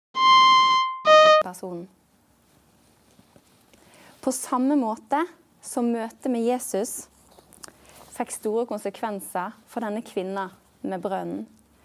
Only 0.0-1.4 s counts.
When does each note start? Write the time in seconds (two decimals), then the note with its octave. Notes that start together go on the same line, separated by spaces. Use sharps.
0.19 C6
1.07 D#5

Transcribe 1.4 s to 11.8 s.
personen. På samme måte som møtet med Jesus fikk store konsekvenser for denne kvinna med brønnen